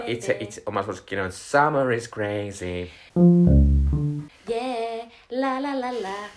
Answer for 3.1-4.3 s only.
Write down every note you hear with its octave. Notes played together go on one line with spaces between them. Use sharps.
F3
C#2
D3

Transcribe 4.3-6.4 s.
Yeah, la la la la.